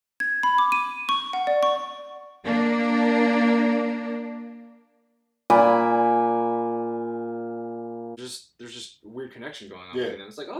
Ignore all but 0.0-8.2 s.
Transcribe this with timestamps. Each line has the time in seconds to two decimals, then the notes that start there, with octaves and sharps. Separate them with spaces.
0.20 G#6
0.43 B5
0.58 D6
0.72 D#7
1.09 C#6
1.33 F#5
1.47 D5
1.63 C#6
2.44 A#3 D4
5.50 A#2 G#5 B5 D6